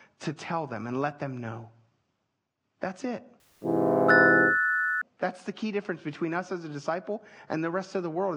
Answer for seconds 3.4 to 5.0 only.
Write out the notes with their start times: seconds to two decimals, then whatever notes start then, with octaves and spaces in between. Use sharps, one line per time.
3.63 G#2 C3 E3
4.09 E6 F#6 A6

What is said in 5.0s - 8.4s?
That's the key difference between us as a disciple and the rest of the world